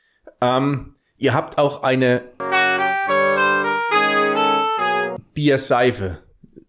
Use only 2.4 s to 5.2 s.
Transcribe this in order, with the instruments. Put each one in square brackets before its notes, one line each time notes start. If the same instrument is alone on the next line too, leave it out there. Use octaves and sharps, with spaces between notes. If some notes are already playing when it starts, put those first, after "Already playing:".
Already playing: [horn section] F#2 C#3 F#3 A#3
F#4
G4
G2 D3 G3 C#5
C5
A#4
D#3 G#3 C#4 G#4
A4
B2 F#3 A#3 G#4